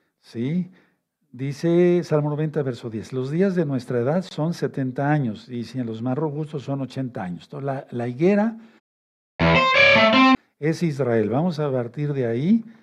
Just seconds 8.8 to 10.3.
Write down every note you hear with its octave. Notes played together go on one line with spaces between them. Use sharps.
E2
C5
C#5 D5
A3
C4